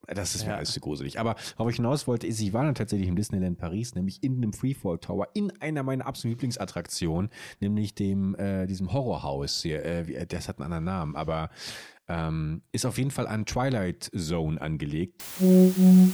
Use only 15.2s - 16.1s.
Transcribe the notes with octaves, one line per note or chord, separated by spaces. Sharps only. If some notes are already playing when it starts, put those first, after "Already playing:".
F#3
F#3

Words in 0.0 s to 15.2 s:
Das ist mir Ja. alles zu gruselig. Aber worauf ich hinaus wollte, ist, ich war dann tatsächlich im Disneyland Paris, nämlich in einem Freefall Tower, in einer meiner absoluten Lieblingsattraktionen, nämlich dem, äh, diesem Horrorhaus hier, äh, wie- das hat einen anderen Namen, aber ähm, ist auf jeden Fall an Twilight Zone angelegt.